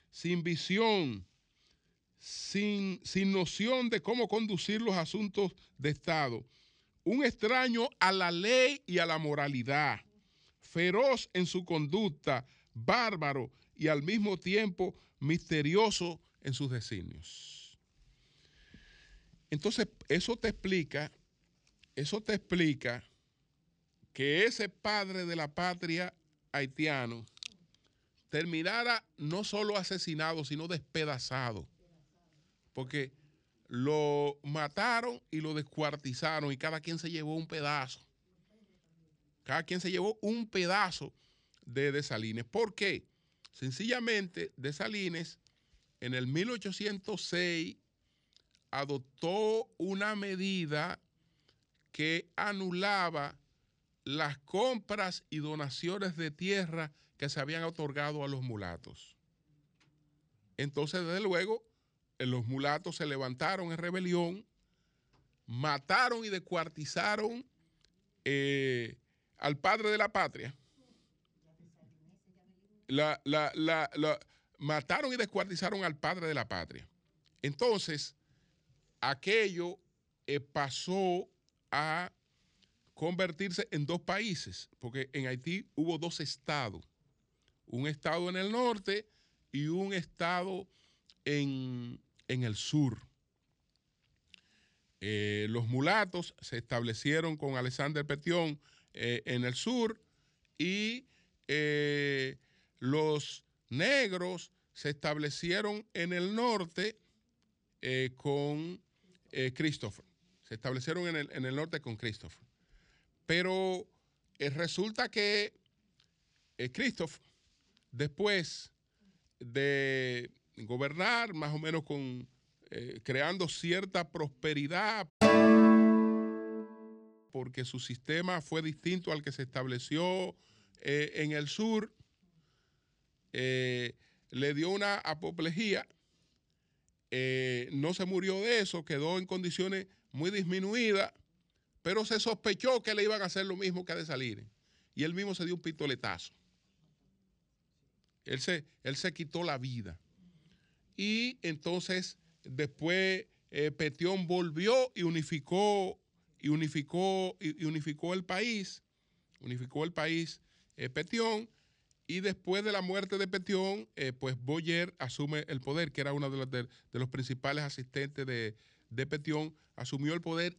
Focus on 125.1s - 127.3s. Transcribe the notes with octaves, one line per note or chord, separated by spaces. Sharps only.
A3 E4 D5